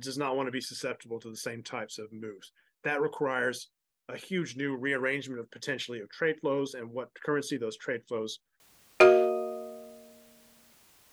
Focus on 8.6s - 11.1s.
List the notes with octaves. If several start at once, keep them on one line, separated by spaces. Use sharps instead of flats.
A#3 F#4 D#5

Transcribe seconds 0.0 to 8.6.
does not want to be susceptible to the same types of moves that requires a huge new rearrangement of potentially of trade flows and what currency those trade flows